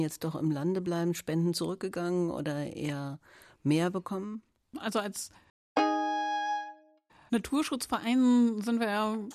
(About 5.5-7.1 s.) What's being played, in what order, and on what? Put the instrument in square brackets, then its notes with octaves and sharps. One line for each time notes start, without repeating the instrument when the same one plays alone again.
[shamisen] D#4 G#4 [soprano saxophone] G#5